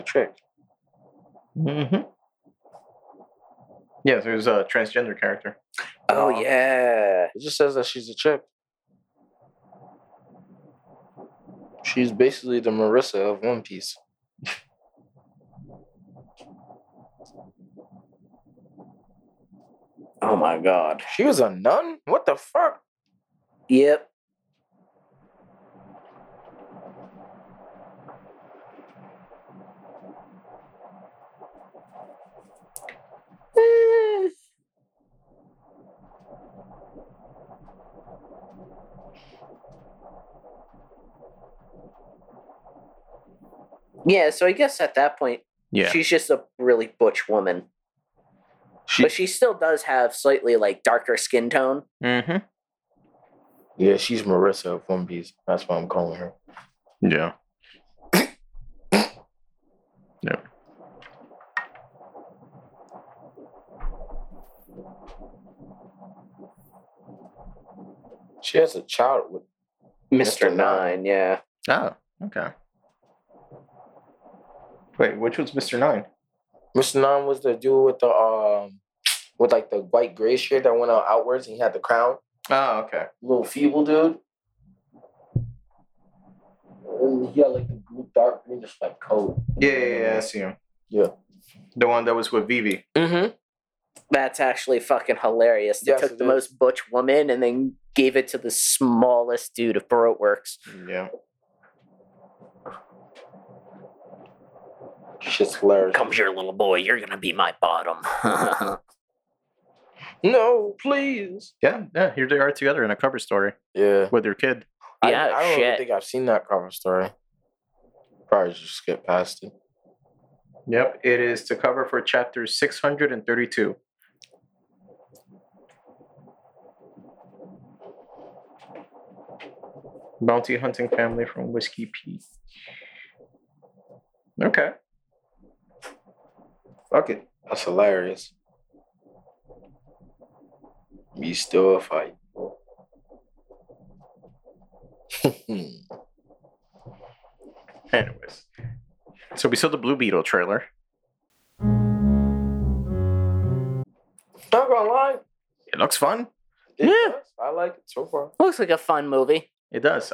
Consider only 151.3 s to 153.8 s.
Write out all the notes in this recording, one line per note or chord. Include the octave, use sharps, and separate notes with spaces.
A#1 G#3
C#2 G#3
C2
F#2 F#3
C3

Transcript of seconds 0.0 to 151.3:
trick. Mm-hmm. Yeah, there's a transgender character. Oh Um, yeah. It just says that she's a chick. She's basically the Marissa of One Piece. Oh my god. She was a nun? What the fuck? Yep. Yeah, so I guess at that point, Yeah. she's just a really butch woman. She, but she still does have slightly like darker skin tone. mm-hmm. Yeah, she's Marissa of One Piece. That's why I'm calling her. Yeah. yeah. She has a child with Mr. Mr. Nine. Nine, yeah. Oh, okay. Wait, which was Mr. Nine? Mr. Nine was the dude with the um with like the white gray shirt that went out outwards and he had the crown. Oh, okay. Little feeble dude. And he had like the blue dark green just like coat. Yeah, yeah, yeah, I see him. Yeah. The one that was with Vivi. Mm-hmm. That's actually fucking hilarious. They Yes, took the is. most butch woman and then gave it to the smallest dude of Baroque Works. Yeah. Shit's hilarious. Come here, little boy. You're gonna be my bottom. No, please. Yeah, yeah. Here they are together in a cover story Yeah. with your kid. I- Yeah, I, don't even shit. think I've seen that cover story. Probably just skip past it. Yep, it is the cover for chapter 632. Bounty hunting family from Whiskey Peak. Okay. Fuck it. That's hilarious. You still a fight. Anyways. So we saw the Blue Beetle trailer.